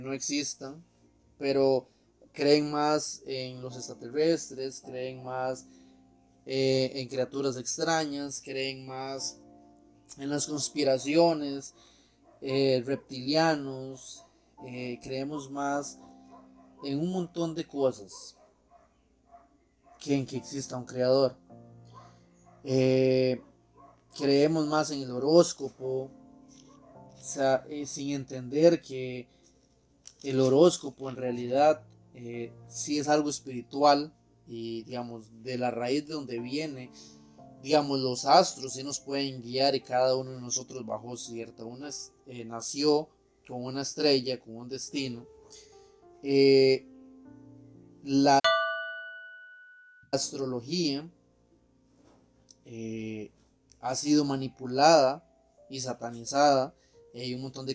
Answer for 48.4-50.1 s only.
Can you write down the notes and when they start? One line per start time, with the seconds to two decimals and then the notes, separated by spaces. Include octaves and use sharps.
48.44 E5 D6 F#6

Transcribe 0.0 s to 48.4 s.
no existan, pero creen más en los extraterrestres, creen más eh, en criaturas extrañas, creen más en las conspiraciones, eh, reptilianos, creemos más en un montón de cosas que en que exista un creador. Eh, creemos más en el horóscopo, eh, sin entender que el horóscopo en realidad eh, sí es algo espiritual y digamos de la raíz de donde viene, digamos los astros sí nos pueden guiar y cada uno de nosotros bajo cierta, una nació con una estrella, con un destino. la